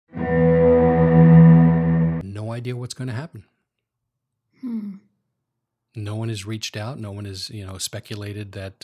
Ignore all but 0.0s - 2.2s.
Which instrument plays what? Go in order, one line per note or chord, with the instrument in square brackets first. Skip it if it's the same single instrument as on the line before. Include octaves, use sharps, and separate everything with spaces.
[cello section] E2 E3 [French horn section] B3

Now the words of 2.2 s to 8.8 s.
no idea what's going to happen Hmm. no one has reached out no one has you know speculated that